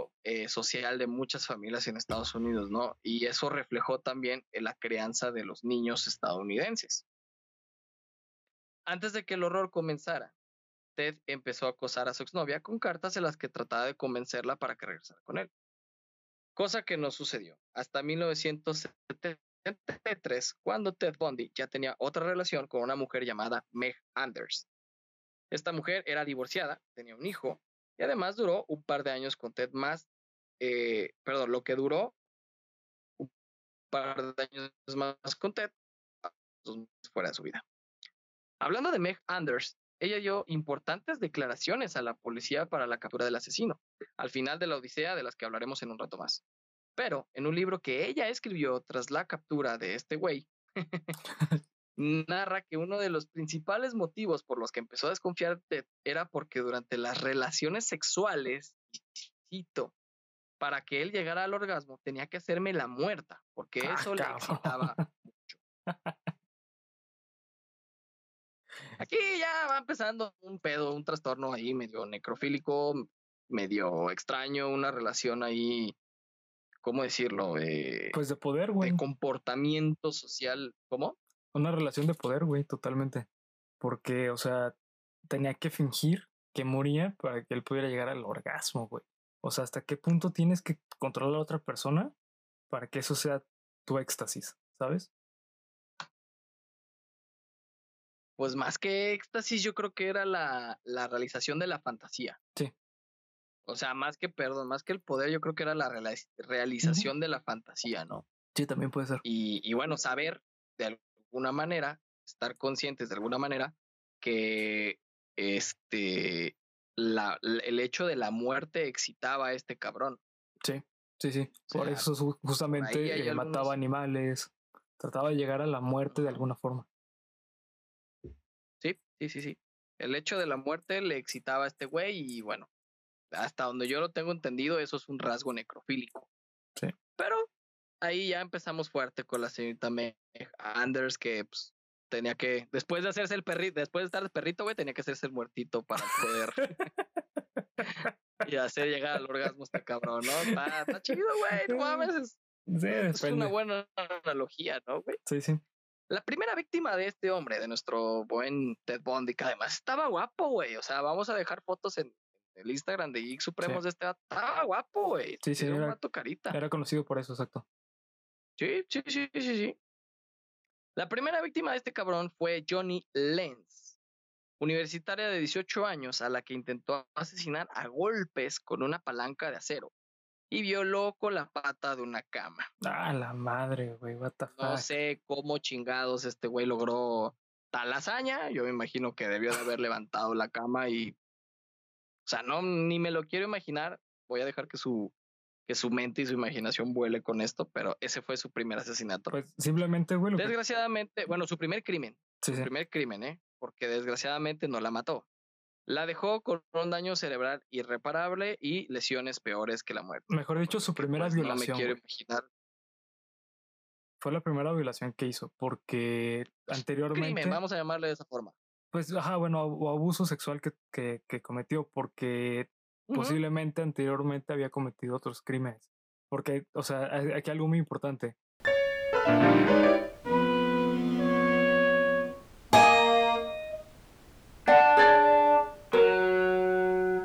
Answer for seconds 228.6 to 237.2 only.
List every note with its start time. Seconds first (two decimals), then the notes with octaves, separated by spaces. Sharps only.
228.65 C#5 A6
229.13 A4 B4 B5 F6
229.25 A#2 D4 E5
229.40 A#2 D3 F3 G3 D#4 F4
229.66 G#3 D#4 B4 C#5 D5
229.83 E4 G4 C#5 D5
230.26 F2 B3 B4
231.19 C#5
232.73 A#3 D5 D#5 G#5
234.68 D4 D5 F#5
234.97 G#4 C#5 D5
235.93 F#3 A#4